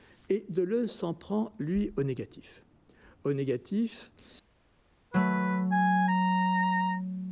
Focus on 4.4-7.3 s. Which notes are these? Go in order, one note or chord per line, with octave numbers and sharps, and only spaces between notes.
F#3 A3 B4
G#5
A#5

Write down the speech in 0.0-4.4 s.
et Deleuze s'en prend, lui, au négatif. Au négatif,